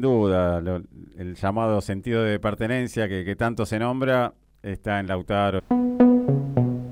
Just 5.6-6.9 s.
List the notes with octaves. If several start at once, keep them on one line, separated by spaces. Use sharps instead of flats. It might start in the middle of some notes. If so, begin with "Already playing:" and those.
B3
B3
C#3
B2